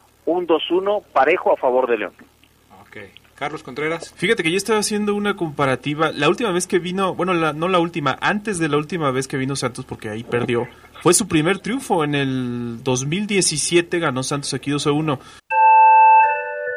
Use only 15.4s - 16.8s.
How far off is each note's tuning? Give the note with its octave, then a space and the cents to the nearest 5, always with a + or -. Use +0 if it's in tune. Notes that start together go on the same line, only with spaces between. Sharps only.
C5 +0 A5 +0
B4 +0 D5 +0